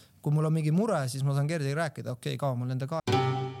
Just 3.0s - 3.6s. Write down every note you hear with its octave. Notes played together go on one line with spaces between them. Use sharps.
B2
C3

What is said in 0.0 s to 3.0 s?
kui mul on mingi mure, siis ma saan Gerdiga rääkida, okei okay,, kaua mul nendega